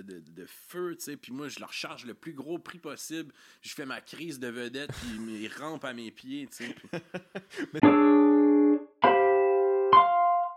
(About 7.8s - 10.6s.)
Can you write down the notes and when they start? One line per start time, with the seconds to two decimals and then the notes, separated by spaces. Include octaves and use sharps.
7.83 D4 G#4 C#5 D6 E6
9.04 G4 C5 F5 B5
9.93 F5 C6